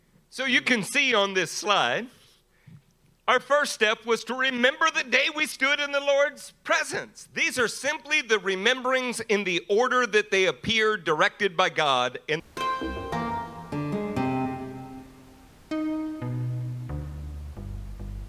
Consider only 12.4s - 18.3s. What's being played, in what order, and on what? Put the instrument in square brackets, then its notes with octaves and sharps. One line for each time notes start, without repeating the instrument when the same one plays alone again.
[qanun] C5 G5
[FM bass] C2
F#2
[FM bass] E3 [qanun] A#3
[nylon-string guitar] D3
G#3
C3
[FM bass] D#4
B2
D2
G1
G1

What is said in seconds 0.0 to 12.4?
So you can see on this slide, our first step was to remember the day we stood in the Lord's presence. These are simply the rememberings in the order that they appear directed by God in